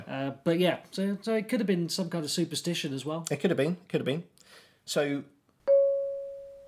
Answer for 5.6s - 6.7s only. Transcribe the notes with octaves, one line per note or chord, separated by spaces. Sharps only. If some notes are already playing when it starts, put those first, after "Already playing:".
C#5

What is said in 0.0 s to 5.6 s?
Uh, but yeah, so so it could have been some kind of superstition as well. It could have been, could have been. So,